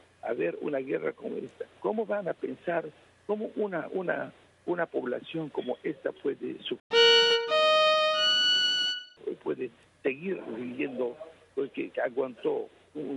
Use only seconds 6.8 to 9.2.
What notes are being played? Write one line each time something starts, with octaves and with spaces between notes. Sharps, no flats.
A#4 F#6
D#5
F#6